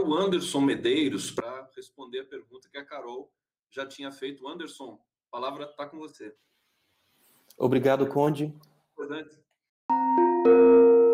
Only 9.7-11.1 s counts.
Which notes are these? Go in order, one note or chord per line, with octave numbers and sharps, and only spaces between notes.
C4 A#5
F4
C4 A#4
F4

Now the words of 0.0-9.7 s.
o Anderson Medeiros para responder a pergunta que a Carol já tinha feito. Anderson, a palavra está com você. Obrigado, Conde.